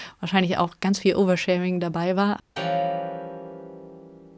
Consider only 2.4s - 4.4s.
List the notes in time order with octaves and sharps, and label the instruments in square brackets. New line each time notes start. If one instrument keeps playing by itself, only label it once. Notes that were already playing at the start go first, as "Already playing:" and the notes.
[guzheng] E3 F3 G3 C#4 G4 A#4